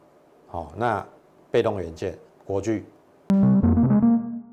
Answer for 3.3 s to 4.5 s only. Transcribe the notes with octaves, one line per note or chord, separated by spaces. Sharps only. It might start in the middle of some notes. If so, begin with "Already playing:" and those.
Already playing: G3
C3
F2 A#3
A#3
C3
G#3
A#3